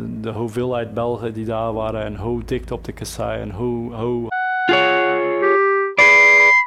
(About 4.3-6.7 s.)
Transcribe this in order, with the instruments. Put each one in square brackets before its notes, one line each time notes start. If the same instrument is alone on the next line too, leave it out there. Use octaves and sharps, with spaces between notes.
[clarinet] F#5
[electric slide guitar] F4 G#4 C#5
[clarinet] G4
[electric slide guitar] G#4 B4 D5 [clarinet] B5 [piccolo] C7
[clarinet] B5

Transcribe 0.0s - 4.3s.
de, hoeveelheid Belgen die daar waren en hoe dicht op de kassei en hoe, hoe